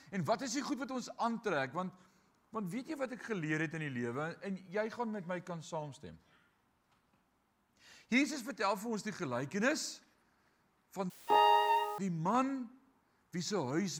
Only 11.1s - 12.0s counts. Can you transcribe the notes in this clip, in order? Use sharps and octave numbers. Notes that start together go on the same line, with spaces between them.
G#4 D#5 A5 A#5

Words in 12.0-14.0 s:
die man wie se huis